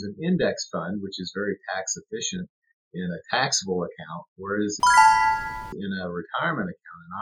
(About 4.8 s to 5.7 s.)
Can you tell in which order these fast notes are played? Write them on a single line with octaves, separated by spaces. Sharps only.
B5 F6 G#6 B6 A5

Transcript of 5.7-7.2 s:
in a retirement account, an